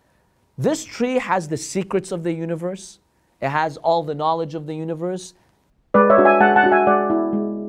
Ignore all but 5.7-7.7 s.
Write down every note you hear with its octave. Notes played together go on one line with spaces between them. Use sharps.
G#3 B4 D5
C#5 E5
D4 F#4
E5 G#5
G#3 F#5 A5
F#5 A5
D4 F#4
E5 G#5
G#3 D5 F#5
B3 E4
G#3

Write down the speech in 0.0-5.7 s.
This tree has the secrets of the universe, it has all the knowledge of the universe,